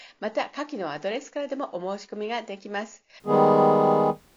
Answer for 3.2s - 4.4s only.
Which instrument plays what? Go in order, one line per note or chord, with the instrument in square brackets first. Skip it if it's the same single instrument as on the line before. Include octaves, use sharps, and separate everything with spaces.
[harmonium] D#3 G3 G#3 B3 G#4